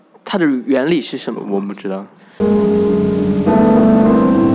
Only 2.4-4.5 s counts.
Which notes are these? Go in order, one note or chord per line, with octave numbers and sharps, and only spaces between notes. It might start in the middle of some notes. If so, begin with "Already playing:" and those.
Already playing: F#2 G#3 A#3
F#2
D3
G2
D3 A3 B3
G2 A3 B3
B3
E3 A#3 C4
A2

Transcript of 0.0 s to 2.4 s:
它的原理是什么？我不知道，